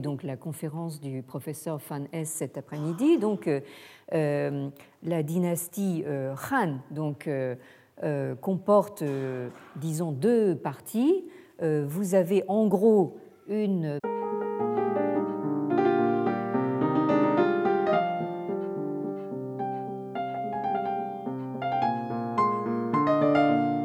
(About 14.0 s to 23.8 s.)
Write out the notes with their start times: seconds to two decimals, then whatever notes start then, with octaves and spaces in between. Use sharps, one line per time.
14.03 G#3 A#4
14.22 G#4
14.32 G#3
14.41 A#4
14.59 A#2 G#4
14.77 G4
14.87 G#3
14.96 D4
15.15 G3 D#4
15.43 D3
15.70 A#2 F4
15.78 G4
15.85 F4
15.98 A#2
16.26 G3 G4
16.54 C3
16.81 D#3 D#4
16.95 D#4
17.09 G#3 D4
17.23 D#4
17.37 G3 F4
17.64 G3 G4
17.87 D#5
17.92 F3 F5
18.20 F3
18.49 G3
18.76 D3
19.04 G3
19.31 C3
19.59 G3 G5
19.88 G3
20.15 C3 F5
20.34 F5
20.44 G#3
20.53 G#5
20.64 G5
20.71 G3 F5
20.85 G5
20.98 G3
21.26 C3
21.54 C3
21.62 F5
21.72 G5
21.82 A#2 G#5
22.10 A#2
22.37 G#3 C6
22.65 A#2
22.93 D3 C6
23.07 D#5
23.21 D3 D5
23.35 F5
23.49 A#2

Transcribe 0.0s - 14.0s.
donc la conférence du professeur Fan S cet après-midi. Donc, euh, la dynastie Han donc, comporte, disons, deux parties. vous avez en gros une